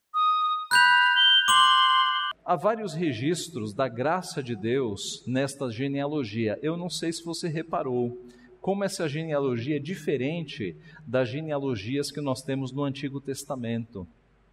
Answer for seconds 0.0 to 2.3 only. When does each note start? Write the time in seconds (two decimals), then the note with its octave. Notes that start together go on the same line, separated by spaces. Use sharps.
0.14 D#6
0.71 B5 F#6 G6 F7
1.16 G7
1.48 C6 D6 F#7 G7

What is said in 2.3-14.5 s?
há vários registros da graça de Deus nesta genealogia. Eu não sei se você reparou como essa genealogia é diferente das genealogias que nós temos no Antigo Testamento.